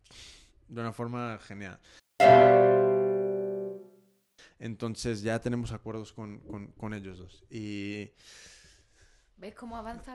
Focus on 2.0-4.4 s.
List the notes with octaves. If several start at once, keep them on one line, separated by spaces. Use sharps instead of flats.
B2 G3 C5 E5 F5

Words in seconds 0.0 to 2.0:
de una forma genial.